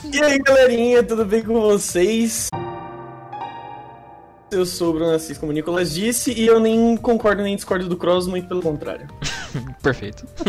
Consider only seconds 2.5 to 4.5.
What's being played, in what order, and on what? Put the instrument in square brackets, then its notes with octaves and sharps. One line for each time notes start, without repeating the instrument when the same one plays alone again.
[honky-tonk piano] C2 A#2 F3 G5 A#5
G#5
G5 A#5